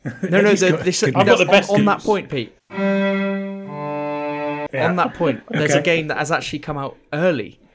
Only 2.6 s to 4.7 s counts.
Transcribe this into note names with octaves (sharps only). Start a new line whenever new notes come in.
G3
D3